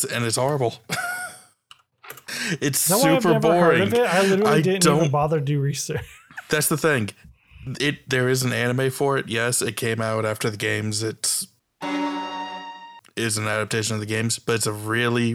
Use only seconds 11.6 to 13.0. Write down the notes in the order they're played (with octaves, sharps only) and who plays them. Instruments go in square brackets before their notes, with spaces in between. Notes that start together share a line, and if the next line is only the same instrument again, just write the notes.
[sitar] F#2 F#3 [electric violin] A#5